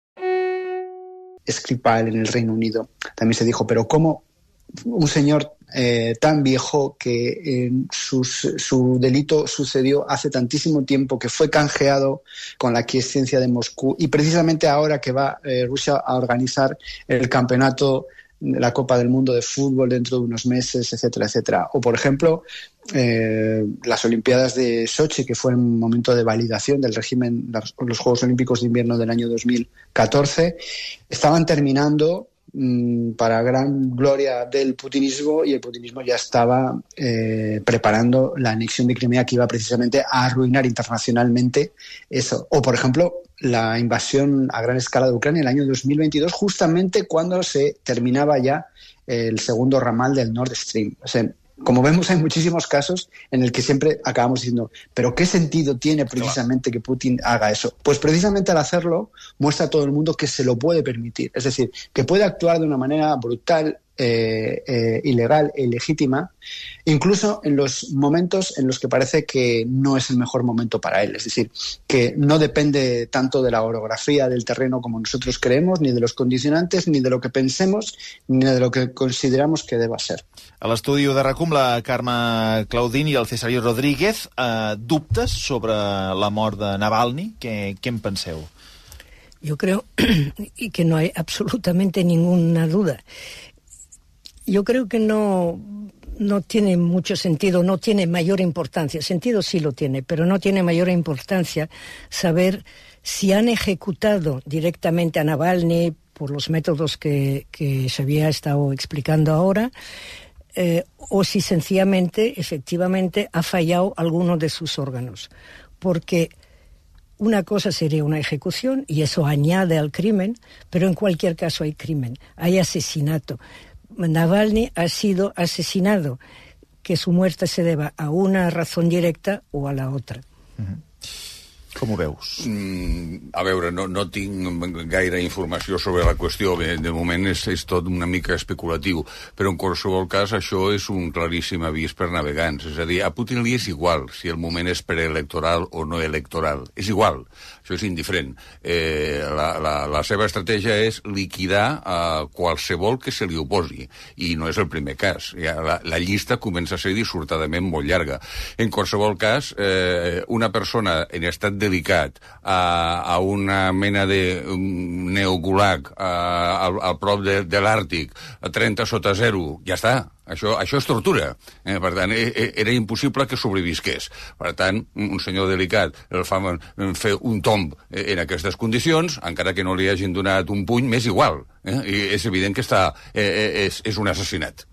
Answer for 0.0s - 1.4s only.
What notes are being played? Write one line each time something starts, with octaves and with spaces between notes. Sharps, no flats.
F#4